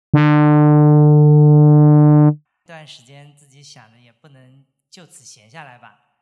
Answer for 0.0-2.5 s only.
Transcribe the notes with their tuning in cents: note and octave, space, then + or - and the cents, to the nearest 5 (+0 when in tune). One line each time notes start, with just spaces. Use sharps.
D3 +30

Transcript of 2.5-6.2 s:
这段时间自己想着也不能就此闲下来吧，